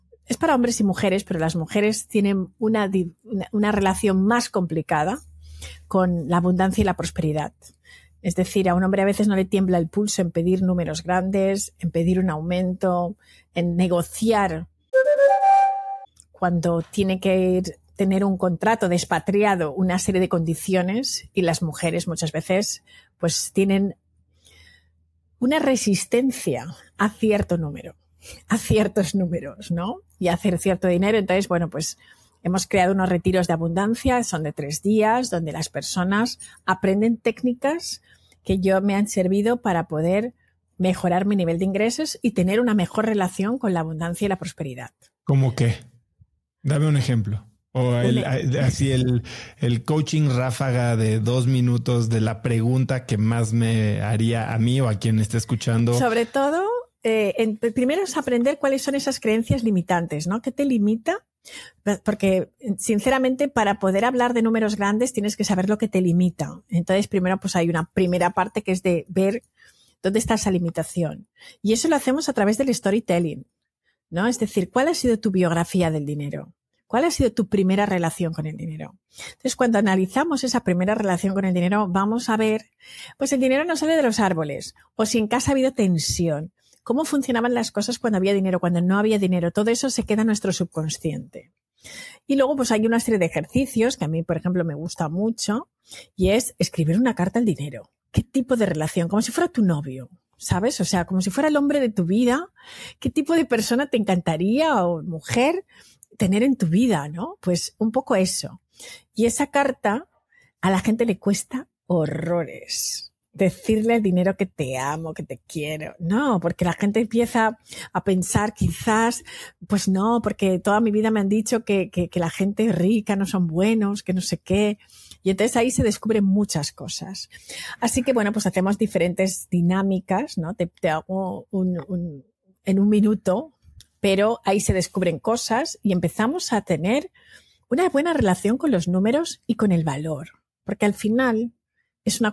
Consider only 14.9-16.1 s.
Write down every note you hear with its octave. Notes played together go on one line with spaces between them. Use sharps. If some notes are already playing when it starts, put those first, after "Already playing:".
C5
D5
C#5
G5
G5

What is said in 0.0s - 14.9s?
es para hombres y mujeres, pero las mujeres tienen una, una relación más complicada con la abundancia y la prosperidad. Es decir, a un hombre a veces no le tiembla el pulso en pedir números grandes, en pedir un aumento, en negociar